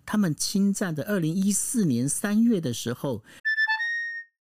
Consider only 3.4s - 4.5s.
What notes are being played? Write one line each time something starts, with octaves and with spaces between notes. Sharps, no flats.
A6
A6
A5
A#6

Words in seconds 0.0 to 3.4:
他们侵占的二零一四年三月的时候，